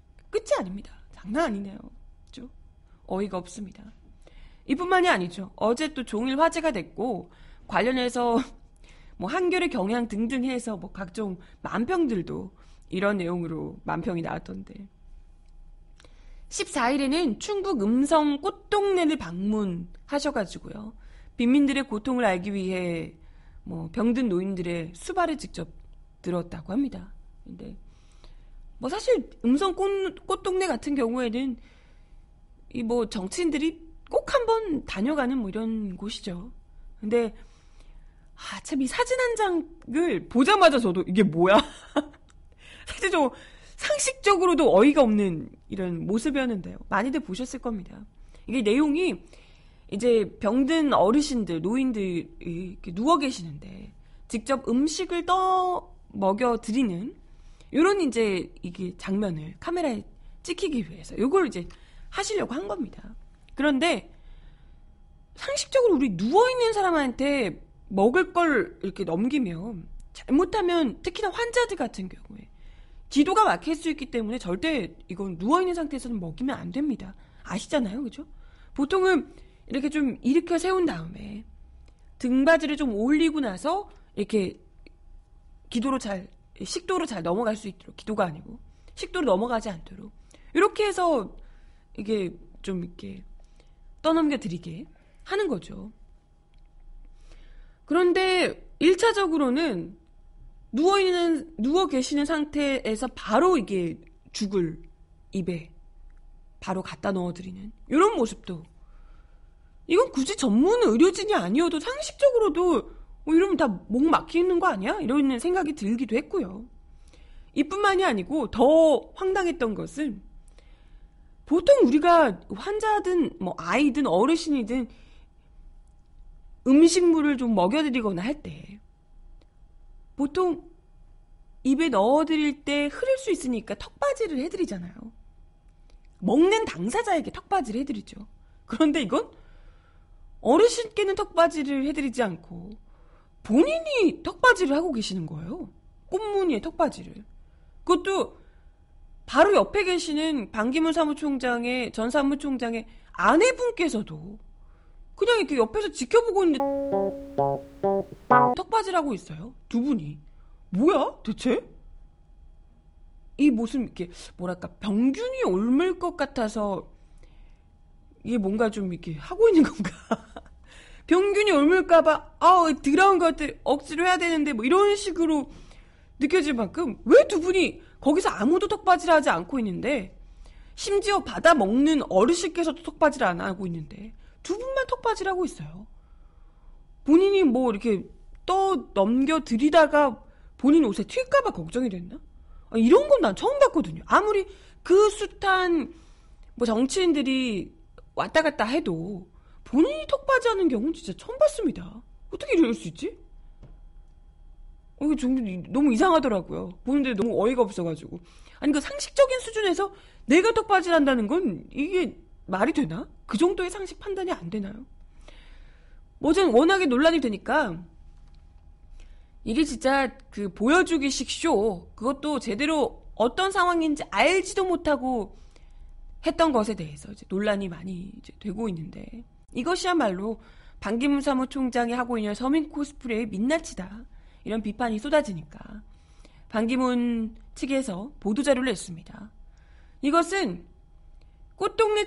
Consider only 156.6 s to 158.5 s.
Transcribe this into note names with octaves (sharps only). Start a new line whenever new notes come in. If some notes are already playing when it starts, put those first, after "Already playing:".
Already playing: C#4
G3
C#3
G3
C#3 B3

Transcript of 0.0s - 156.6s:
끝이 아닙니다. 장난 아니네요. 그죠? 어이가 없습니다. 이뿐만이 아니죠. 어제 또 종일 화제가 됐고 관련해서 뭐 한겨레 경향 등등 해서 뭐 각종 만평들도 이런 내용으로 만평이 나왔던데 14일에는 충북 음성 꽃동네를 방문하셔가지고요. 빈민들의 고통을 알기 위해 뭐 병든 노인들의 수발을 직접 들었다고 합니다. 근데 뭐 사실 음성 꽃, 꽃동네 같은 경우에는 이뭐 정치인들이 꼭 한번 다녀가는 뭐 이런 곳이죠. 근데 아참이 사진 한 장을 보자마자 저도 이게 뭐야? 사실 좀 상식적으로도 어이가 없는 이런 모습이었는데요. 많이들 보셨을 겁니다. 이게 내용이 이제 병든 어르신들, 노인들이 누워 계시는데 직접 음식을 떠 먹여 드리는 이런 이제 이게 장면을 카메라에 찍히기 위해서 이걸 이제 하시려고 한 겁니다. 그런데 상식적으로 우리 누워 있는 사람한테 먹을 걸 이렇게 넘기면 잘못하면 특히나 환자들 같은 경우에 기도가 막힐 수 있기 때문에 절대 이건 누워있는 상태에서는 먹이면 안 됩니다. 아시잖아요. 그죠? 보통은 이렇게 좀 일으켜 세운 다음에 등받이를 좀 올리고 나서 이렇게 기도로 잘, 식도로 잘 넘어갈 수 있도록, 기도가 아니고, 식도로 넘어가지 않도록. 이렇게 해서 이게 좀 이렇게 떠넘겨 드리게 하는 거죠. 그런데 1차적으로는 누워 있는 누워 계시는 상태에서 바로 이게 죽을 입에 바로 갖다 넣어 드리는 이런 모습도 이건 굳이 전문 의료진이 아니어도 상식적으로도 뭐 이러면 다목 막히는 거 아니야? 이런 생각이 들기도 했고요. 이뿐만이 아니고 더 황당했던 것은 보통 우리가 환자든 뭐 아이든 어르신이든 음식물을 좀 먹여드리거나 할때 보통 입에 넣어드릴 때 흐를 수 있으니까 턱받이를 해드리잖아요. 먹는 당사자에게 턱받이를 해드리죠. 그런데 이건 어르신께는 턱받이를 해드리지 않고 본인이 턱받이를 하고 계시는 거예요. 꽃무늬의 턱받이를. 그것도 바로 옆에 계시는 방기문 사무총장의 전 사무총장의 아내분께서도 그냥 이렇게 옆에서 지켜보고 있는데